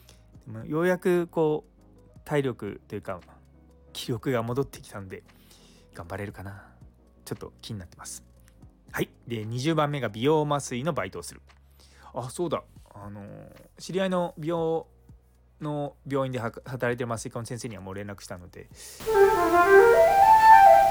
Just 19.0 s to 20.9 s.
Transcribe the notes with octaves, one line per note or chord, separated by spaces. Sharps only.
A4
G4
A4
F4
E4
F4
G4
A#4
E5
G5
A5
A5
G5
E5
G5